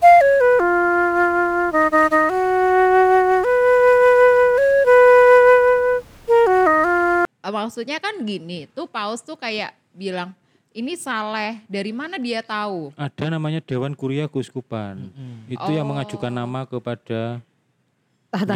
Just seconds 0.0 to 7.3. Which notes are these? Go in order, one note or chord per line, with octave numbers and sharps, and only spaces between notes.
F5
C#5
B4
F4
D#4
D#4
D#4
F#4
B4
C#5
B4
A#4
F#4
D#4
F4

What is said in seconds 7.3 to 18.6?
maksudnya kan gini, tuh paus tuh kayak bilang ini saleh, dari mana dia tahu? Ada namanya Dewan Kuria Keuskupan. Itu yang mengajukan nama kepada tahta